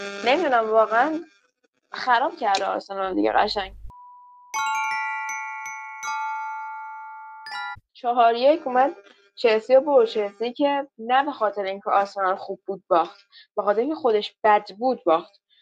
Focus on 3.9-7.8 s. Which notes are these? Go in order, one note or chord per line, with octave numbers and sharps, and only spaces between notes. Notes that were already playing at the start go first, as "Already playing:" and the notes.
Already playing: B5
A5 C#6 F6 C#7
F7
D7
C#7
B6
C#7
C#7
A5 D6 F6 C#7
A6
G#5 B5 F6 B6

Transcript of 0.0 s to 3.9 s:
نمی‌دونم واقعا خراب کرده آرسنال دیگه قشنگ.